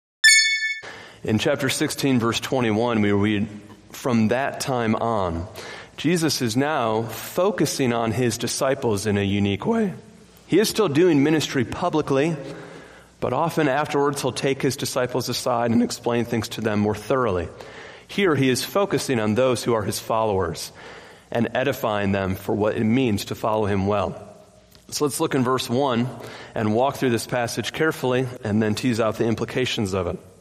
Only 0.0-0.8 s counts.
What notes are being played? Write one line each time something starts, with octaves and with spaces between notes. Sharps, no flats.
A6 C#7